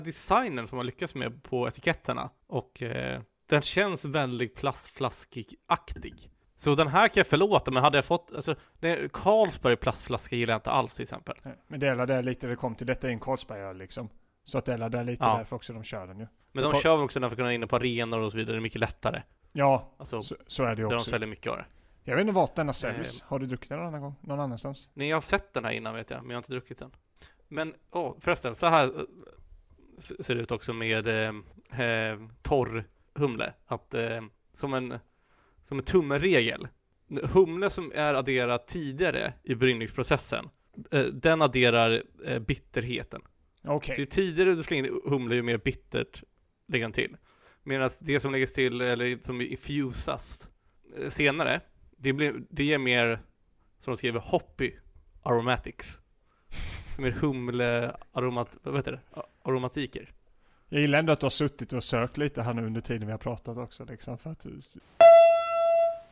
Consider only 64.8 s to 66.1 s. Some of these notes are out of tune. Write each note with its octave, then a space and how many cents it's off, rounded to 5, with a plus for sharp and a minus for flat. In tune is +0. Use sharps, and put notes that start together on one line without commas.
E5 +25